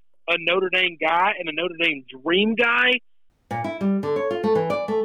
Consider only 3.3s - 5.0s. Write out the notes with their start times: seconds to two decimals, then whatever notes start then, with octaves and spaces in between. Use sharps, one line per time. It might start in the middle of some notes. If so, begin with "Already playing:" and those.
3.51 A#2
3.64 E4
3.81 G3
4.03 D3
4.16 C#5
4.31 F4
4.44 A3
4.55 E3
4.70 D5
4.88 A3